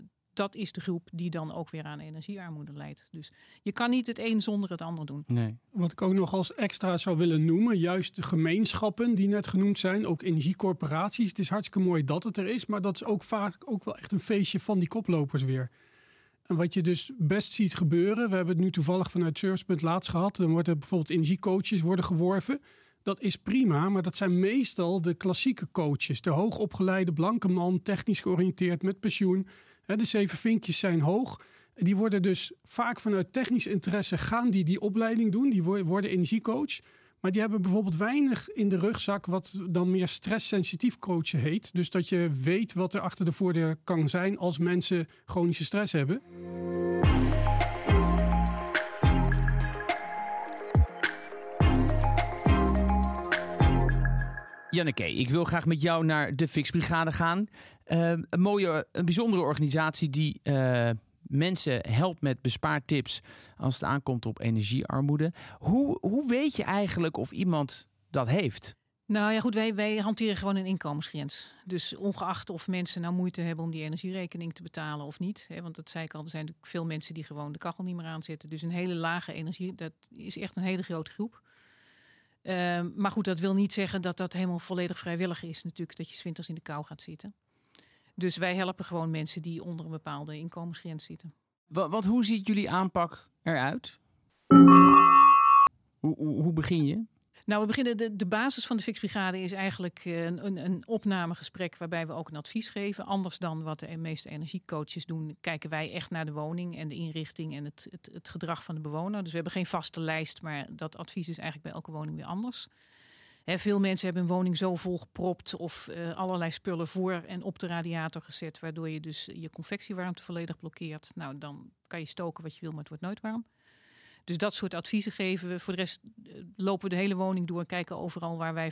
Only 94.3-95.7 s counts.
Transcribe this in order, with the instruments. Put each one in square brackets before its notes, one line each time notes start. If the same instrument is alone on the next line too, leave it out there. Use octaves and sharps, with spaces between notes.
[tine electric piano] F3 C#4 G4 [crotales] E6
[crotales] C#6
D6
C#6
D6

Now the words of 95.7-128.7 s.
Hoe, hoe, hoe begin je? Nou, we beginnen. De, de basis van de Fixbrigade is eigenlijk eh, een, een, een opnamegesprek waarbij we ook een advies geven. Anders dan wat de meeste energiecoaches doen, kijken wij echt naar de woning en de inrichting en het, het, het gedrag van de bewoner. Dus we hebben geen vaste lijst, maar dat advies is eigenlijk bij elke woning weer anders. Veel mensen hebben hun woning zo vol gepropt of uh, allerlei spullen voor en op de radiator gezet, waardoor je dus je convectiewarmte volledig blokkeert. Nou, dan kan je stoken wat je wil, maar het wordt nooit warm. Dus dat soort adviezen geven we. Voor de rest eh, lopen we de hele woning door en kijken overal waar wij